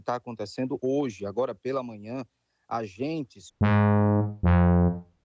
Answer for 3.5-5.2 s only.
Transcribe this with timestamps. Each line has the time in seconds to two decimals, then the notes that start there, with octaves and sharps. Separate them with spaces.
3.61 G#2
4.43 F2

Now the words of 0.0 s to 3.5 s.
está acontecendo hoje, agora pela manhã. Agentes